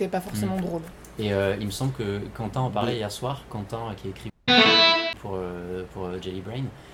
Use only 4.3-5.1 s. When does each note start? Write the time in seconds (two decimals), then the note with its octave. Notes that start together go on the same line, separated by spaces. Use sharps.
4.48 B3
4.57 A3
4.66 E4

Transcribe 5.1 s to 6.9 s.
pour, pour Jelly Brain,